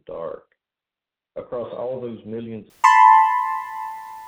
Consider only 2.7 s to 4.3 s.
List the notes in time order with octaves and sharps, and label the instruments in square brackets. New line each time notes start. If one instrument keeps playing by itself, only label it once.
[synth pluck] A5 B5 C6